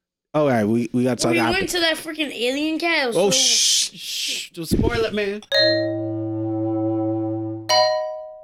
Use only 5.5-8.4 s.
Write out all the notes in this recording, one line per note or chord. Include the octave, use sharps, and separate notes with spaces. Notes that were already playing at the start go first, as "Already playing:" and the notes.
A2 C#5 D#5
D#5 F#5 B5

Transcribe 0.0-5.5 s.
All right, we we got to talk. we went to that freaking alien cat. It was Oh so- shh. Shh, don't spoil it, man.